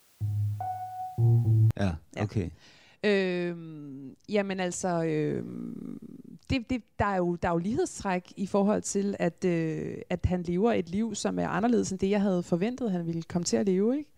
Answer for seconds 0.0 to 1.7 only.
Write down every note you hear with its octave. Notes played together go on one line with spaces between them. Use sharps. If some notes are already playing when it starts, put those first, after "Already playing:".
G#2
F#5
A#2
A2